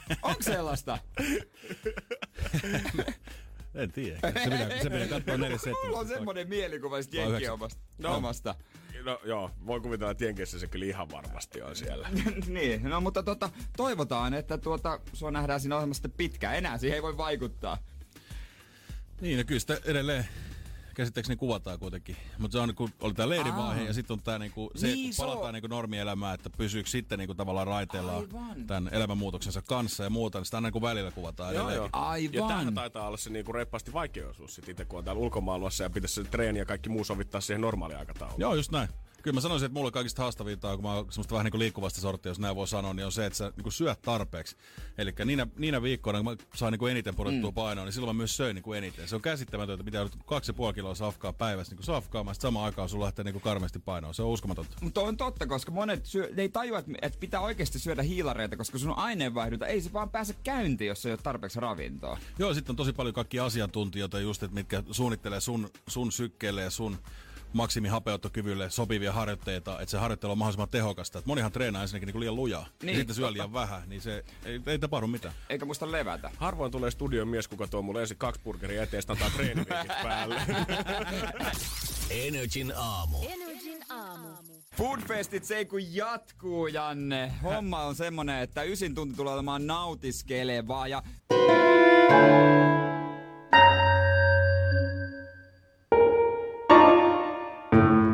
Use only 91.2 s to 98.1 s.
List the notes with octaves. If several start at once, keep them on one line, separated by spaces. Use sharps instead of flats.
F#4 B4 C5
E4 F4
D2 D3 E4 C#5 G#5 G6 C7
F#2 C#5 A#5 G6
A#4
D#4 F4 D5 A5 A#5 C#6
A2